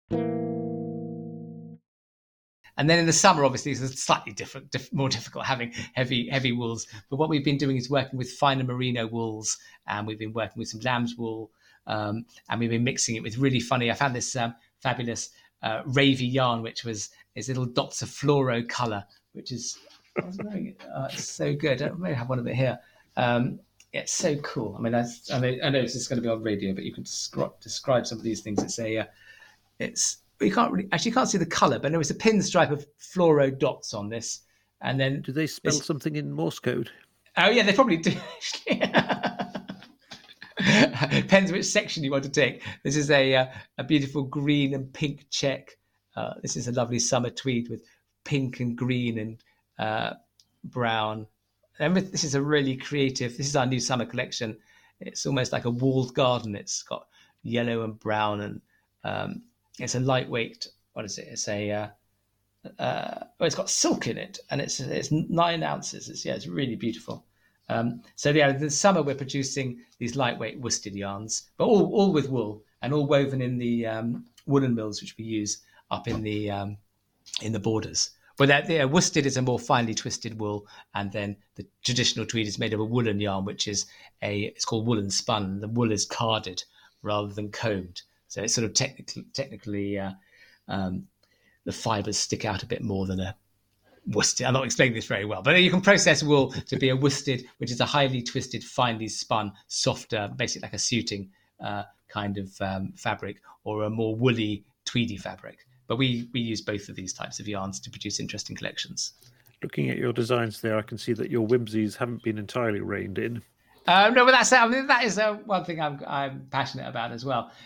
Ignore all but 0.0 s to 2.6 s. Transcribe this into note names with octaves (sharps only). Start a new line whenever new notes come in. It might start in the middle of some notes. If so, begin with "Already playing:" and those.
A2 E3 A#3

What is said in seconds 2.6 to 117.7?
And then in the summer, obviously, it's slightly different, diff- more difficult having heavy heavy wools. But what we've been doing is working with finer merino wools, and we've been working with some lamb's wool, um, and we've been mixing it with really funny. I found this um, fabulous uh, ravy yarn, which was is little dots of fluoro colour, which is I was wearing it. Oh, it's so good. I may have one of it here. Um, it's so cool. I mean, I, I, know, I know this is going to be on radio, but you can describe, describe some of these things. It's a, uh, it's you can't really actually you can't see the color, but there was a pinstripe of fluoro dots on this, and then do they spell something in Morse code? Oh yeah, they probably do. Depends which section you want to take. This is a uh, a beautiful green and pink check. Uh, this is a lovely summer tweed with pink and green and uh, brown. This is a really creative. This is our new summer collection. It's almost like a walled garden. It's got yellow and brown, and um, it's a lightweight. What is it? It's a uh, uh, well, it's got silk in it, and it's it's nine ounces. It's yeah, it's really beautiful. Um, so yeah, in the summer we're producing these lightweight worsted yarns, but all all with wool and all woven in the um, woolen mills which we use up in the um, in the borders. But that the worsted is a more finely twisted wool, and then the traditional tweed is made of a woolen yarn, which is a it's called woolen spun. The wool is carded rather than combed, so it's sort of technically technically uh, um, the fibers stick out a bit more than a worsted. I'm not explaining this very well, but you can process wool to be a worsted, which is a highly twisted, finely spun, softer, basically like a suiting uh, kind of um, fabric, or a more woolly, tweedy fabric. But we we use both of these types of yarns to produce interesting collections. Looking at your designs there, I can see that your whimsies haven't been entirely reined in. Um, no, but that's I mean that is uh, one thing I'm I'm passionate about as well.